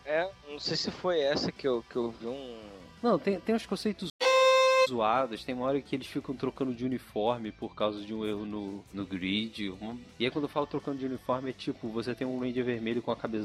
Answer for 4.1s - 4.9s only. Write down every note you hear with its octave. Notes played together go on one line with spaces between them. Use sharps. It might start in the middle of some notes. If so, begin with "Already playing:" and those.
C5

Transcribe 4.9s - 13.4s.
zoados, tem uma hora que eles ficam trocando de uniforme por causa de um erro no, no grid. E aí quando eu falo trocando de uniforme é tipo, você tem um Ranger vermelho com a cabeça